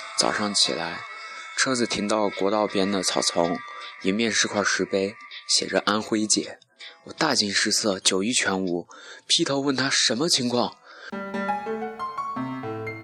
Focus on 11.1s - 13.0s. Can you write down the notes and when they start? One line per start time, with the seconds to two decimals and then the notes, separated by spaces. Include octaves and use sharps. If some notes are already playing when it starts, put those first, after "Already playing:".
11.12 G3
11.34 G3
11.48 G#5
11.66 A3
11.82 F#5
11.99 C6
12.18 C#6
12.36 C3
12.63 A2
12.87 C7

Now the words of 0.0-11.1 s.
早上起来，车子停到国道边的草丛，迎面是块石碑，写着“安徽姐”。我大惊失色，酒意全无，劈头问他什么情况。